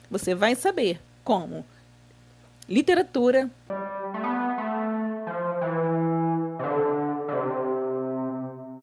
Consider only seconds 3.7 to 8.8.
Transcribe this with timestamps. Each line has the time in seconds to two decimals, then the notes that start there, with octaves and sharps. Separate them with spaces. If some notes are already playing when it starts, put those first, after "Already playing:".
Already playing: G3
4.14 A3
4.24 B3
4.58 A3
5.27 F3
5.61 E3
6.59 C3
6.64 D3
7.28 D3
7.33 C3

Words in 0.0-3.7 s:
você vai saber como literatura